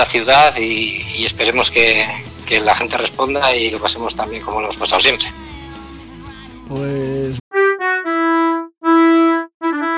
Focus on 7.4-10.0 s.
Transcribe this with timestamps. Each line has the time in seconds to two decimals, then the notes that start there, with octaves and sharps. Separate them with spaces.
7.53 G4
7.80 F#4
8.06 E4
8.85 E4
9.63 E4
9.73 D4
9.81 E4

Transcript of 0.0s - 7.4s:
ciudad y, esperemos que, la gente responda y que pasemos también como lo hemos pasado siempre. Pues